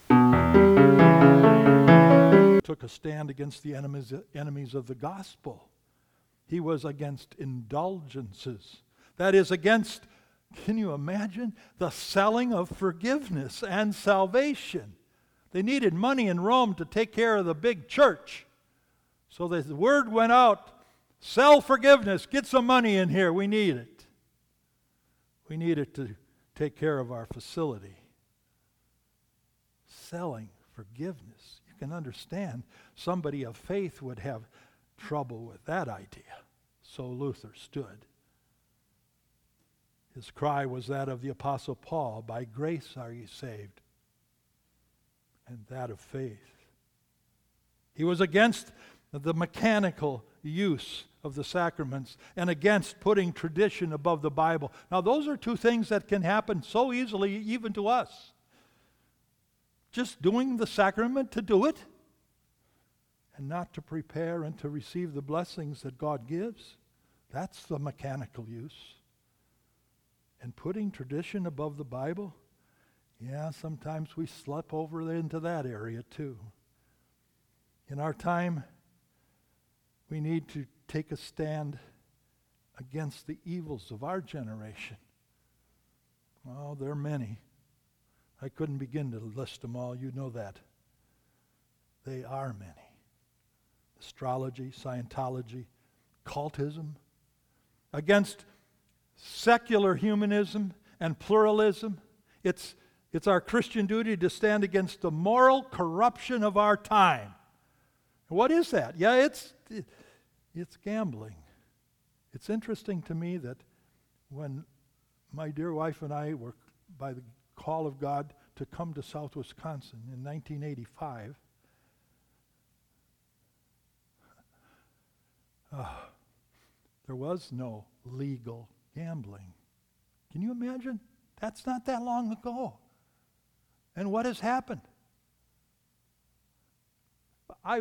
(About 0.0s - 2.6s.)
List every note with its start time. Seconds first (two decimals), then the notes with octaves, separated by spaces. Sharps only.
0.10 B2
0.33 E2
0.54 G3
0.77 C#3
0.99 E3
1.21 C#3
1.43 A3
1.66 C#3
1.88 E3
2.10 C#4
2.32 G3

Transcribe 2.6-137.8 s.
took a stand against the enemies, enemies of the gospel. He was against indulgences. That is, against, can you imagine, the selling of forgiveness and salvation. They needed money in Rome to take care of the big church. So the word went out sell forgiveness, get some money in here, we need it. We need it to take care of our facility. Selling forgiveness. You can understand somebody of faith would have trouble with that idea. So Luther stood. His cry was that of the Apostle Paul By grace are ye saved, and that of faith. He was against the mechanical use of the sacraments and against putting tradition above the Bible. Now, those are two things that can happen so easily, even to us. Just doing the sacrament to do it and not to prepare and to receive the blessings that God gives. That's the mechanical use. And putting tradition above the Bible, yeah, sometimes we slip over into that area too. In our time, we need to take a stand against the evils of our generation. Well, there are many. I couldn't begin to list them all. You know that. They are many. Astrology, Scientology, cultism, against secular humanism and pluralism. It's, it's our Christian duty to stand against the moral corruption of our time. What is that? Yeah, it's, it's gambling. It's interesting to me that when my dear wife and I were, by the call of God, to come to South Wisconsin in 1985, uh, there was no legal gambling. Can you imagine? That's not that long ago. And what has happened? I